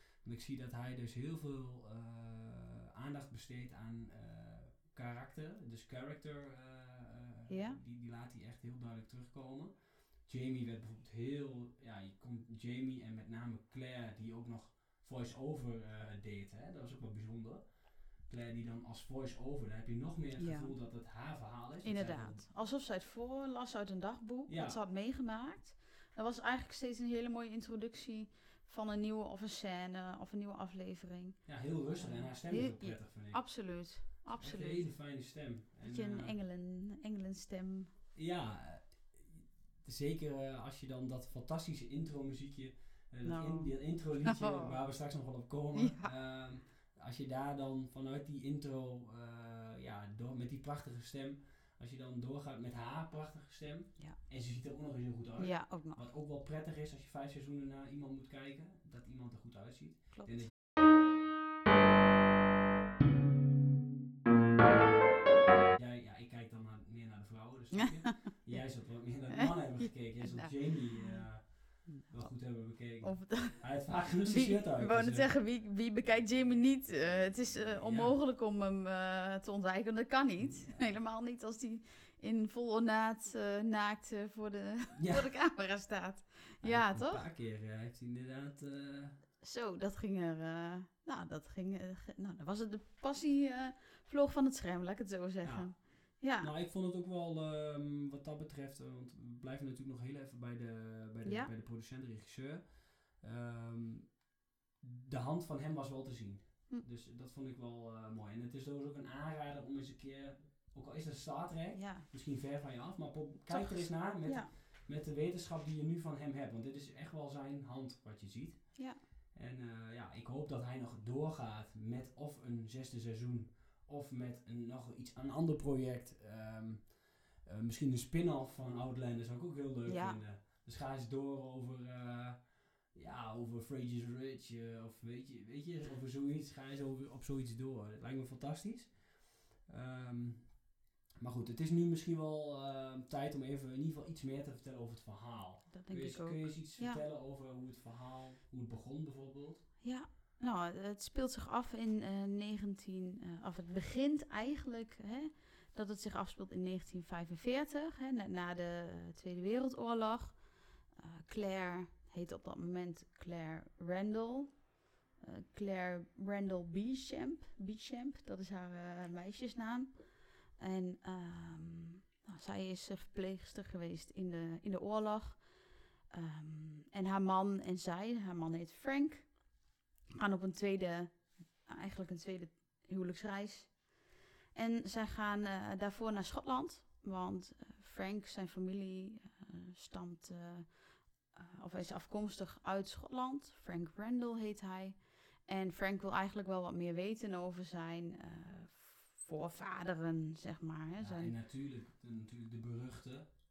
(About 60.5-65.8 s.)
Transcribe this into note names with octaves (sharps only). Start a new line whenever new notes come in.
D#4
G1
C#3 B3
A#2
A1
A4
C5
C#5
F#2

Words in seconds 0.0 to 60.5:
Want ik zie dat hij dus heel veel aandacht besteedt aan karakter. Dus character, Ja. die, die laat hij echt heel duidelijk terugkomen. Jamie werd bijvoorbeeld heel, ja, je komt Jamie en met name Claire die ook nog voice-over eh, deed. Hè? Dat was ook wel bijzonder. Claire die dan als voice-over, dan heb je nog meer het Ja. gevoel dat het haar verhaal is. Inderdaad. Alsof zij het voorlas uit een dagboek, Ja. wat ze had meegemaakt. Dat was eigenlijk steeds een hele mooie introductie van een nieuwe of een scène of een nieuwe aflevering. Ja, heel rustig en haar stem is ook prettig, vind ik. Absoluut, Echt Een absoluut. hele fijne stem. En, Beetje een eh, engelen, engelenstem. Ja, zeker eh, als je dan dat fantastische intro muziekje, eh, dat, Nou. in, dat intro liedje Oh. waar we straks nog wel op komen. ehm, als je daar dan vanuit die intro, eh, ja, door, met die prachtige stem, als je dan doorgaat met haar prachtige stem. Ja. En ze ziet er ook nog eens heel goed uit. Ja, ook nog. Wat ook wel prettig is als je vijf seizoenen naar iemand moet kijken, dat iemand er goed uitziet. Ik denk dat Klopt.